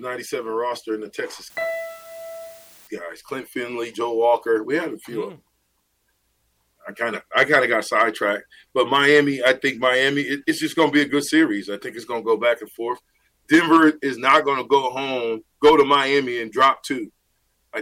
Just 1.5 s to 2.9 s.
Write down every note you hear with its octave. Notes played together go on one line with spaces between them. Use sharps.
E5 B6